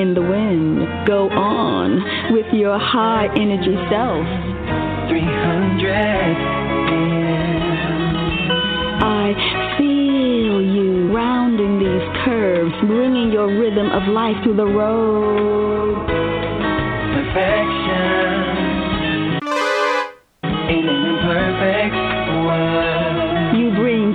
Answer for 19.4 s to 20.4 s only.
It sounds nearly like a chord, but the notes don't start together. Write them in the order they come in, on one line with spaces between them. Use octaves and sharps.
D4 D5 C5 B4 G#4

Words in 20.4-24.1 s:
imperfect world. You bring